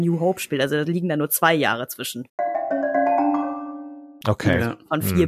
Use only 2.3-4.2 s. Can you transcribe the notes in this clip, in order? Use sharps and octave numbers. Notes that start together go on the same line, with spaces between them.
D5 F5
E4
E5 G5
C#4 C#5 E5
D5
C#4 D5 F5
F5 A5
D4 G5 A#5
A#5 D6
C#5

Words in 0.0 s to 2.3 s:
New Hope spielt. Also da liegen da nur zwei Jahre zwischen.